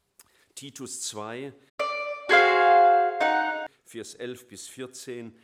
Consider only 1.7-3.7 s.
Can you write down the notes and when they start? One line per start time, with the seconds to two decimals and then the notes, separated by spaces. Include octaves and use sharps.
1.79 D5
2.29 F#4 G#4 C5 F5
3.20 D#4 F#5